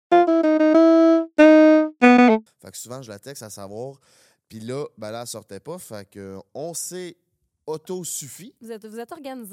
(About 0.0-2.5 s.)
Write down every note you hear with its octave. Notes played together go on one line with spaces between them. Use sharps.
F4
E4
D#4
D#4
E4
D#4
B3
B3
A3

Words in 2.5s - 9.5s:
Fait que souvent, je la texte à savoir. Puis là, ben là, elle sortait pas, fait que on s'est auto-suffi. Vous êtes, vous êtes